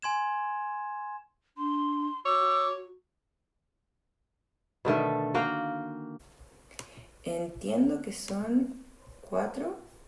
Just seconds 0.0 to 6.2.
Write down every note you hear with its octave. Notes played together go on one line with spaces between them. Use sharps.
G#5 C6 G#6 E7
D4 C6
F#4 C#5 D6 E6
B2 D3 D#3 A3
A#3 F#4 F5 G5